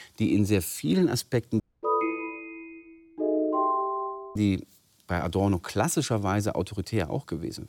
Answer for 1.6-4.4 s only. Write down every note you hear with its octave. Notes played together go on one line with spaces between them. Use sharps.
F4 A4 B4 D5 B5 D#6
E4 C7 C#7 D#7
D#4 F#4 G#4 A4 D#5 E5
G4 E5 G5 C6